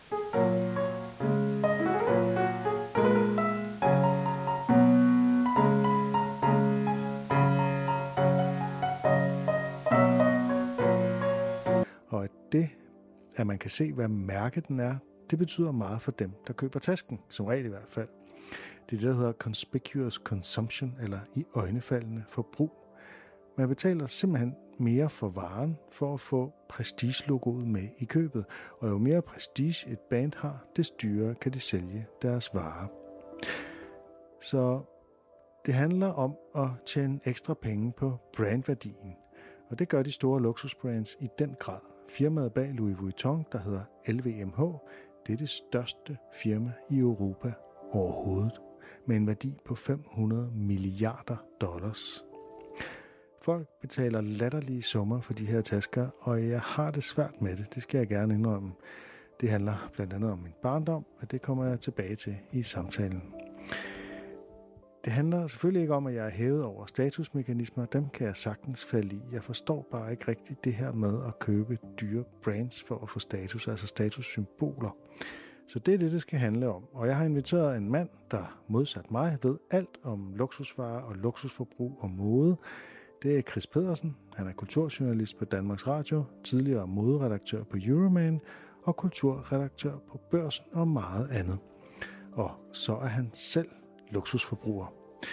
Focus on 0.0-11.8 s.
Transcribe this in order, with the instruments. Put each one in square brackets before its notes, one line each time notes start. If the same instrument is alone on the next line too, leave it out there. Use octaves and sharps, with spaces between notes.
[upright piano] G#4
A#2 F#3 A#4
C#5
C#3 G#3
D#5
E4
F#4
G#4
A#4
A#2 F#3 B4
F#4
G#4
A#2 G#3 A#4
B4
A#4
E5
C#3 F#3 G#5
A#5
A#5
A#5
B2 F#3
B5
C#3 G#3 A#5
B5
A#5
C#3 G#3 A#5
G#5
C#3 F#3 B5
A#5
A#5
C#3 F#3 F#5
F#5
G#5
F#5
C#3 F#3 D#5
D#5
D#5
B2 F#3 E5
D#5
C#5
A#2 F#3 B4
C#5
A#2 F#3